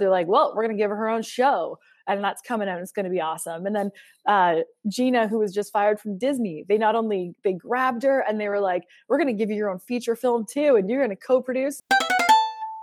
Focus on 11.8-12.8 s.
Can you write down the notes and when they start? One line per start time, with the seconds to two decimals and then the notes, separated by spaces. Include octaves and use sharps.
11.91 G5
12.00 E5
12.10 F#5
12.19 F5
12.29 A5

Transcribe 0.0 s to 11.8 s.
They're like, well, we're going to give her her own show. And that's coming out. It's going to be awesome. And then uh, Gina, who was just fired from Disney, they not only they grabbed her and they were like, we're going to give you your own feature film too, and you're going to co-produce